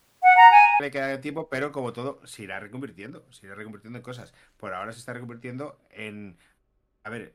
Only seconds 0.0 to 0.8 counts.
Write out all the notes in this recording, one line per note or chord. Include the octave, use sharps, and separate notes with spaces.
F#5
A#5
G#5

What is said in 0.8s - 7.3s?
le queda tiempo, pero como todo, se irá reconvirtiendo. Se irá reconvirtiendo en cosas. Por ahora se está reconvirtiendo en. A ver,